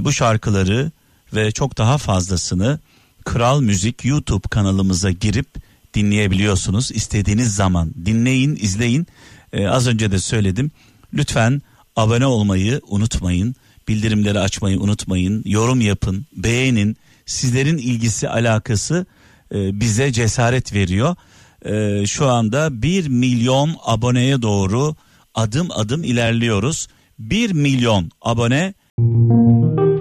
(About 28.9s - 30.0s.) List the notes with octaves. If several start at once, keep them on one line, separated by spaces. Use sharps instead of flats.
A#2
A#2
A#3
A#2
D#3
G4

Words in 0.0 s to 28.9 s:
bu şarkıları ve çok daha fazlasını Kral Müzik YouTube kanalımıza girip dinleyebiliyorsunuz. istediğiniz zaman dinleyin, izleyin. E, az önce de söyledim. Lütfen abone olmayı unutmayın. Bildirimleri açmayı unutmayın. Yorum yapın, beğenin. Sizlerin ilgisi, alakası e, bize cesaret veriyor. E, şu anda 1 milyon aboneye doğru adım adım ilerliyoruz. 1 milyon abone